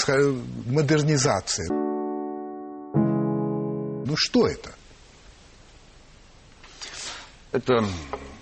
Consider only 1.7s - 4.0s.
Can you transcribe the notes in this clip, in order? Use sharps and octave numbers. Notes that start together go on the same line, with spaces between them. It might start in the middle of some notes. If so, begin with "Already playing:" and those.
Already playing: A3 D4 F#4
C#3 E3 G#3